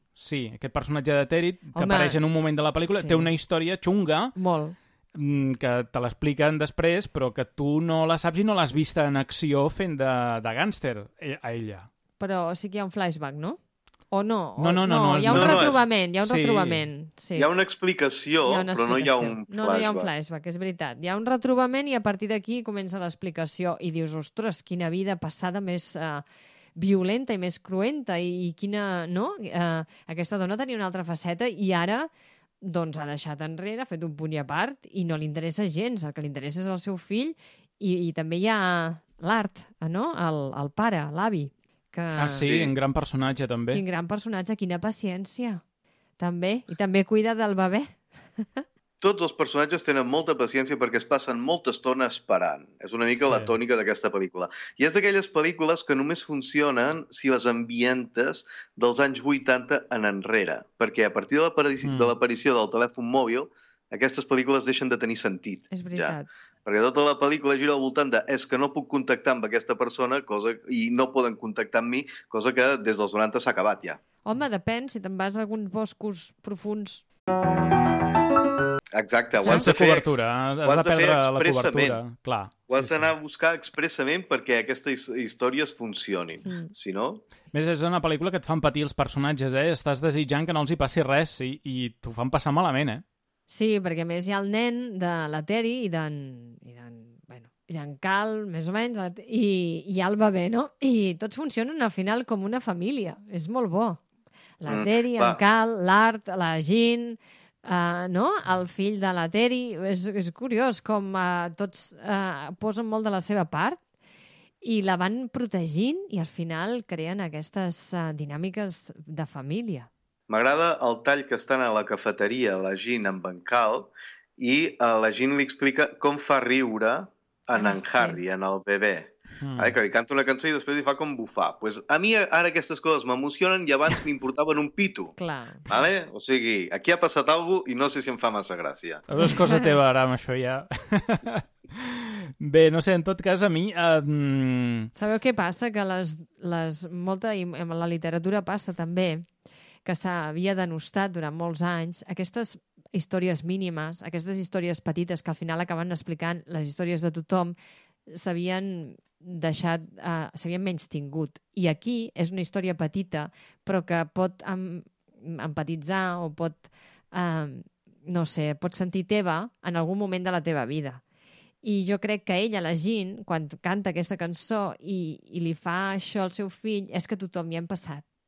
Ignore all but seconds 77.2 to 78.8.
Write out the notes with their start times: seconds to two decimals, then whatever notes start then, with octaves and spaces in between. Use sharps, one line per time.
77.28 F#3
77.43 E2
77.57 E2
77.71 B2 G5
77.86 E4
78.00 E2
78.15 E4 A5
78.30 C#4
78.36 E6
78.44 C#4
78.58 C#3 F#6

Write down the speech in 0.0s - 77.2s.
Sí, aquest personatge de Terry, que Home, apareix en un moment de la pel·lícula, sí. té una història xunga Molt. mm, que te l'expliquen després, però que tu no la saps i no l'has vista en acció fent de, de gàngster eh, a ella. Però sí que hi ha un flashback, no? O no? O, No, no, no, no, hi ha un no, no, retrobament, hi ha un sí. retrobament. Sí. Hi ha una explicació, Hi ha una però no hi ha un explicació. No, no hi ha un flashback. flashback, és veritat. Hi ha un retrobament i a partir d'aquí comença l'explicació i dius, ostres, quina vida passada més uh, violenta i més cruenta i, i quina... No? Uh, aquesta dona tenia una altra faceta i ara doncs ha deixat enrere, ha fet un punt i a part i no li interessa gens. El que li interessa és el seu fill i, i també hi ha l'art, no? El, el pare, l'avi. Que... Ah, sí, Sí. un gran personatge, també. Quin gran personatge, quina paciència. També. I també cuida del bebè. Tots els personatges tenen molta paciència perquè es passen molta estona esperant. És una mica Sí. la tònica d'aquesta pel·lícula. I és d'aquelles pel·lícules que només funcionen si les ambientes dels anys 80 en enrere. Perquè a partir de Mm. de l'aparició del telèfon mòbil, aquestes pel·lícules deixen de tenir sentit. És veritat. Ja. Perquè tota la pel·lícula gira al voltant de és que no puc contactar amb aquesta persona cosa i no poden contactar amb mi, cosa que des dels 90 s'ha acabat ja. Home, depèn, si te'n vas a alguns boscos profuns...